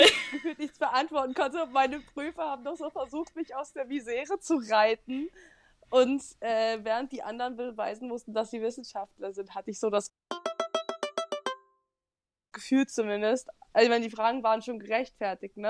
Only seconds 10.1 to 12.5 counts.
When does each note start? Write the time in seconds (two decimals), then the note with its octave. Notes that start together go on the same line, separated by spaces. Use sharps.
10.31 F4
10.46 E5
10.60 E5
10.74 E5
10.89 E5
11.03 D5
11.18 E5
11.32 D5
11.46 C5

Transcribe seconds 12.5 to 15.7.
Gefühl zumindest. Also, ich meine, die Fragen waren schon gerechtfertigt, ne?